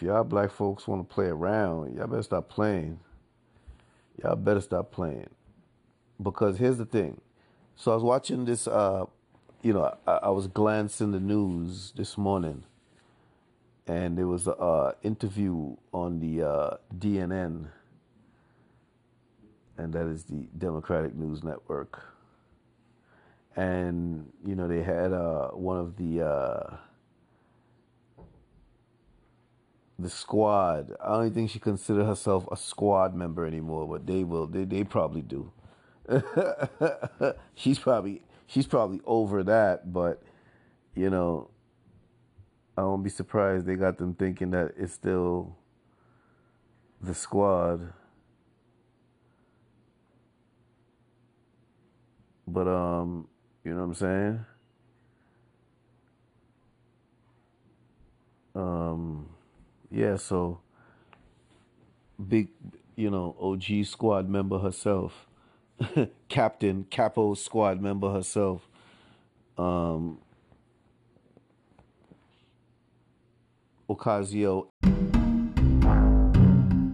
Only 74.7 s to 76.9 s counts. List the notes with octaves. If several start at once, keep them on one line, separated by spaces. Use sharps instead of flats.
E3 G3
A#3 D#4
D1 C2
G#1
F#2 C3
C4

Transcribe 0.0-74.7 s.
y'all black folks want to play around, y'all better stop playing. Y'all better stop playing. Because here's the thing. So I was watching this. Uh, you know, I, I was glancing the news this morning and there was an interview on the uh, DNN, and that is the Democratic News Network. And you know they had uh, one of the uh, the squad. I don't think she consider herself a squad member anymore, but they will. They they probably do. she's probably she's probably over that, but you know I won't be surprised they got them thinking that it's still the squad. But um, you know what I'm saying? Um, yeah, so big, you know, OG squad member herself, captain, capo squad member herself. Um, Ocasio